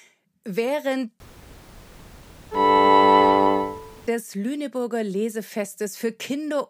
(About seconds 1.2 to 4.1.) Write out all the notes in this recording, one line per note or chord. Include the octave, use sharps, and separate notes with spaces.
G2 A4 B5